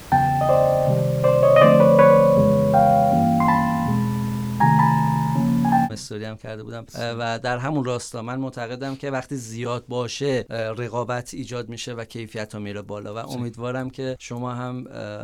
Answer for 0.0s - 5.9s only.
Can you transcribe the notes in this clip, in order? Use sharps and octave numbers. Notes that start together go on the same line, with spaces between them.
E2 C#3 F#3 B3 G5 A5
D#5
C5 D5
C3 D#3 G3
C5 D5
C#5 D#5
D#5
D3 F3 A3 C4 C5 D5
B4 C#5
B4 C#5
F2 C#3 E3 G#3 B3
F5 G5
G2 E3 G3 A#3 C#4
C6
A5 B5
E2 B2 G#3 C4
C3 D#3 F#3 A3 G#5 A#5
A5 B5
C#3 F3 A#3 C#4
G#5
G5 A5